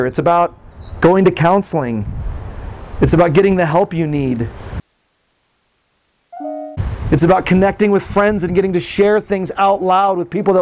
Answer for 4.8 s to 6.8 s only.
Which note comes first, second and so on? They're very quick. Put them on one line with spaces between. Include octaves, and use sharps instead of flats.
F5 F#5 D4 D#5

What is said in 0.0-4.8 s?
It's about going to counseling. It's about getting the help you need.